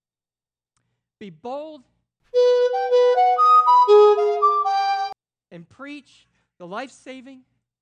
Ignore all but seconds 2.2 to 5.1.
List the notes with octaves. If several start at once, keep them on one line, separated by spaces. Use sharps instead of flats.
B4
G5
B4
F#5
D#6
B5
G#4
F5
D6
G5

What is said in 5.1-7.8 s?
and preach the life saving,